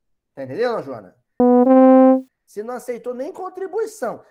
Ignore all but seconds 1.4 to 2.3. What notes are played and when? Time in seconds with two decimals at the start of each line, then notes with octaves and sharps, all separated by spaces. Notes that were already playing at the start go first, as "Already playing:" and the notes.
Already playing: B3
1.66 C4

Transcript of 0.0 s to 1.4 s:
Tá entendendo, Joana?